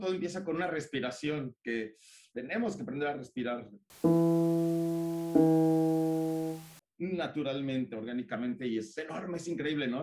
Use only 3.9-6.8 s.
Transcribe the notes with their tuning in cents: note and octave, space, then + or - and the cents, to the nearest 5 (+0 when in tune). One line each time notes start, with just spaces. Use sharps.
E3 +20
E3 -45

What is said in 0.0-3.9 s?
Todo empieza con una respiración que tenemos que aprender a respirar